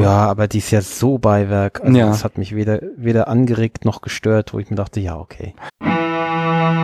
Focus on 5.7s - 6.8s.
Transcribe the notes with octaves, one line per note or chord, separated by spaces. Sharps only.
E3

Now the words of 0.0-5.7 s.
Ja, aber die ist ja so Beiwerk. Also ja. Das hat mich weder, weder angeregt noch gestört, wo ich mir dachte, ja, okay.